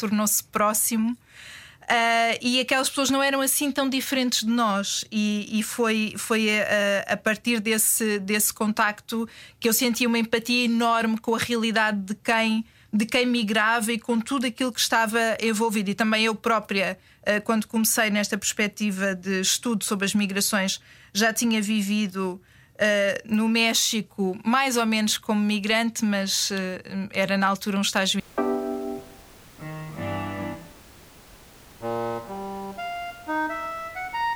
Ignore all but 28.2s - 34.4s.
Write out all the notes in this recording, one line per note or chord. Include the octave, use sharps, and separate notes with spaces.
B3 D4 G4 E5 G5
D#3
G2 E3 B3 D4
A#2
G3
F5
D#4
E5
F#5
A#5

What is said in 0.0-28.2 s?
tornou-se próximo. Uh, e aquelas pessoas não eram assim tão diferentes de nós, e, e foi, foi a, a, partir desse, desse contacto que eu senti uma empatia enorme com a realidade de quem, de quem migrava e com tudo aquilo que estava envolvido. E também eu própria, uh, quando comecei nesta perspectiva de estudo sobre as migrações, já tinha vivido uh, no México, mais ou menos como migrante, mas uh, era na altura um estágio